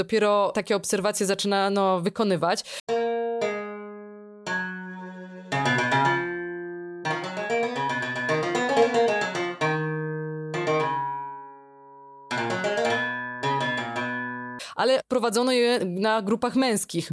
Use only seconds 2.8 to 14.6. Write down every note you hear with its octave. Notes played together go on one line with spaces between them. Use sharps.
A#3
G#3
F#3
C#3
B2
B2
C#3
F3
D#3
F3
F#3
G#3
A#3
B3
C#3
B2
B2
B2
D#3
F3
B3
C#4
A#3
B3
A#3
G#3
F#3
F3
D#3
F3
D#3
C#3
B2
A#2
F#3
G#3
A#3
A#2
B2
C#3
B2
A#2
B2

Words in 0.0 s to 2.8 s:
Dopiero takie obserwacje zaczynano wykonywać,